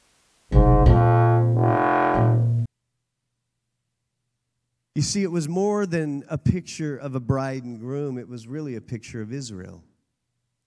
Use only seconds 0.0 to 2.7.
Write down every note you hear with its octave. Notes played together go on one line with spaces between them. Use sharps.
F1 B1 G#2
F2 A#2
F1
A#2 E3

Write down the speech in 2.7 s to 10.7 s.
You see, it was more than a picture of a bride and groom, it was really a picture of Israel.